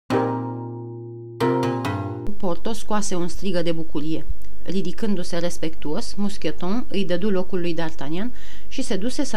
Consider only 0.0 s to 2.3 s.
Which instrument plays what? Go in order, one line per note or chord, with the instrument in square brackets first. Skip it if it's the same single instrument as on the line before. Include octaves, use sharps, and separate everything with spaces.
[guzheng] A#2 [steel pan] C4 D#4 G4 A#4
[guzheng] C3 [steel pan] C4 F4 A#4
[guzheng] A#2
G2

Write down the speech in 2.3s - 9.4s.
Porto scoase un strigă de bucurie. Ridicându-se respectuos, Muscheton îi dădu locul lui D'Artagnan și se duse să